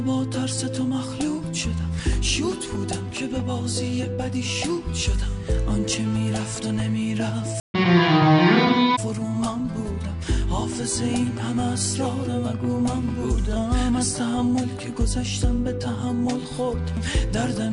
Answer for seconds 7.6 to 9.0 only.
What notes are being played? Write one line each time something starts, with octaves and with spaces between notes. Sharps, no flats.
F#3
F3
E3
D#3
D#3
F3
B3
B3